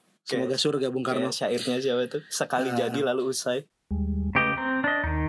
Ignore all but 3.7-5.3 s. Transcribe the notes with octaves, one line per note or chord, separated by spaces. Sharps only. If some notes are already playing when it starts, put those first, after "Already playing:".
D#2 G3 G#3
C#3 A3 G4 B4 D#5
C4 A#5
D4 D#5
D#2 D#3 D#4